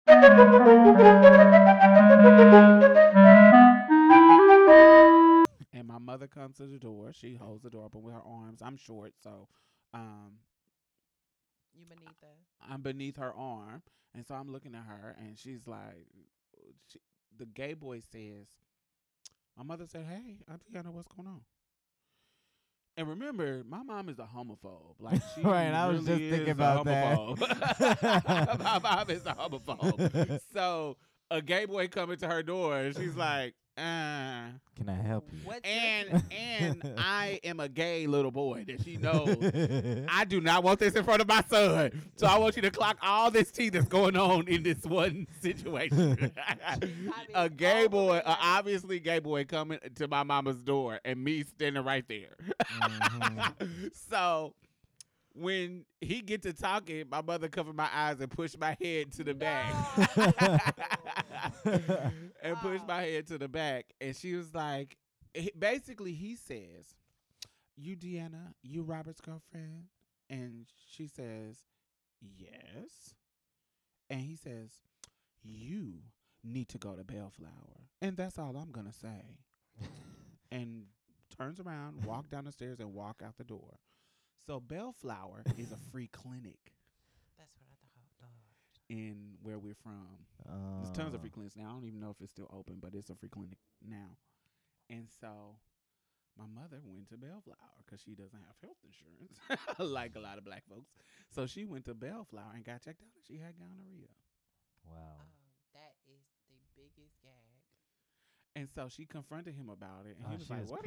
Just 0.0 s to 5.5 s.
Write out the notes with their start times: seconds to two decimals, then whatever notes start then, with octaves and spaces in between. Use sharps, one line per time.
0.08 B3 D#5
0.22 C#5
0.27 G#3
0.37 B4
0.47 G#3
0.52 B4
0.60 B3
0.65 A#3 A#4
0.84 G#4
0.95 G3 A#4
1.04 G#4
1.23 C#5
1.33 C#5
1.38 D#5
1.52 E5
1.66 G5
1.80 G3 G5
1.95 D#5
1.99 G#3
2.09 C#5
2.19 G#3 B4
2.38 A#4
2.51 G#4
2.81 C#5
2.95 D#5
3.14 G3
3.24 E5
3.34 G#3
3.52 B3
3.90 D#4
4.09 E4 G5
4.29 G#5
4.39 G4
4.49 G5
4.67 E4 D#5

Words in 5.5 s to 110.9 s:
and my mother comes to the door. She holds the door open with her arms. I'm short, so um, You beneath the. I'm beneath her arm, and so I'm looking at her, and she's like, she, the gay boy says, my mother said, "Hey, Auntie Anna, what's going on?" And remember, my mom is a homophobe. Like she Right, I was just thinking is a about that. homophobe. my mom is a homophobe. So a gay boy coming to her door, and she's like, uh. Can I help you? What's And and I am a gay little boy that she knows. I do not want this in front of my son. So I want you to clock all this tea that's going on in this one situation. a gay boy, a obviously gay boy coming to my mama's door and me standing right there. Mhm. so when he get to talking, my mother covered my eyes and pushed my head to the back. and pushed my head to the back. And she was like, basically, he says, You, Deanna, you Robert's girlfriend? And she says, Yes. And he says, You need to go to Bellflower. And that's all I'm going to say. and turns around, walk down the stairs, and walk out the door. So Bellflower is a free clinic That's what I thought. Lord. in where we're from. There's tons of free Uh, clinics now. I don't even know if it's still open, but it's a free clinic now. And so my mother went to Bellflower because she doesn't have health insurance, like a lot of black folks. So she went to Bellflower and got checked out, and she had gonorrhea. Wow. Um, that is the biggest gag. And so she confronted him about it, and Oh, he was she like, was "What